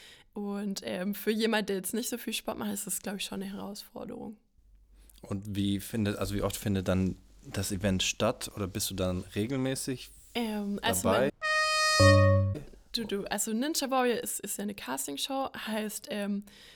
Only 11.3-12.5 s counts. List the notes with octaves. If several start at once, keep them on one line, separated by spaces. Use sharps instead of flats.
D#5
G2 C#5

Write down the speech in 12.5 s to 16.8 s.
Wenn, du, du, also Ninja Warrior ist, ist ja eine Castingshow, heißt, ähm,